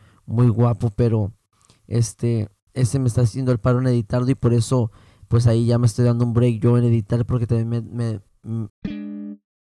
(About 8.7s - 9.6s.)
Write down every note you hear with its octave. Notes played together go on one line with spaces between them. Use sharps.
G3 G#3 D4